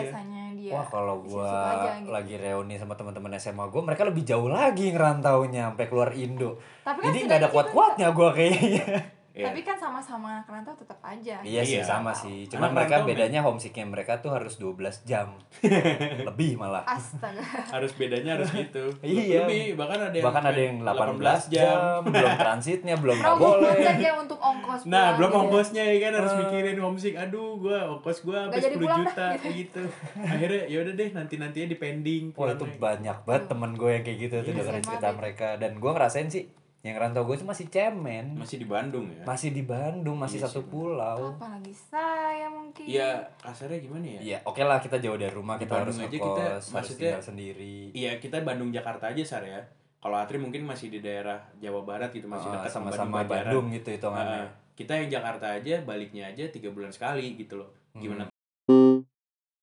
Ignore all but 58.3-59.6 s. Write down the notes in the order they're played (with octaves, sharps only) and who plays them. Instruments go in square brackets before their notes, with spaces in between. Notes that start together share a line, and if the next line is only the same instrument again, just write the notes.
[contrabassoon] C3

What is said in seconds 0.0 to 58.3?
biasanya dia. Wah kalau gua gitu. lagi reuni sama teman-teman SMA gua, mereka lebih jauh lagi ngerantaunya sampai keluar Indo. Tapi kan Jadi nggak ada kuat-kuatnya gua kayaknya. Iya. Tapi kan sama-sama kerantau tetap aja. Iya sih Iya. sama sih. Cuman Anak mereka bedanya homesicknya mereka tuh harus 12 jam. Lebih malah. Astaga. harus bedanya harus gitu Iya. lebih bahkan ada yang Bahkan ada yang 18 jam, belum transitnya, belum nggak Rombongan boleh. saja untuk ongkos Nah, pulang belum gitu. ongkosnya ya kan harus Ah. mikirin homesick. Aduh, gua ongkos gua Nggak sampai jadi 10 pulang juta dah, kayak gitu. Akhirnya ya udah deh, nanti-nantinya di pending. Wah itu banyak banget temen gue yang kayak gitu tuh Iya, dengerin sama cerita mereka dan gue ngerasain sih yang rantau gue tuh masih cemen masih di Bandung ya. masih di Bandung masih Iya satu sih, pulau Apalagi saya mungkin. Iya, kasarnya gimana ya? ya oke lah kita jauh dari rumah Di kita harus Bandung aja ngekos kita, harus maksudnya- tinggal sendiri Iya, kita Bandung Jakarta aja Sar ya. Kalau Atri mungkin masih di daerah Jawa Barat gitu, masih Ah, dekat sama sama-sama Bandung, Bandung gitu hitungannya Ah, kita yang Jakarta aja baliknya aja tiga bulan sekali gitu loh. Gimana Hmm.